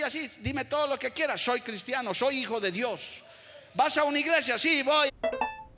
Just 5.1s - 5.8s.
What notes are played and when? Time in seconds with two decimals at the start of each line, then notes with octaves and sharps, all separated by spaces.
5.23 E5
5.32 C5
5.41 A5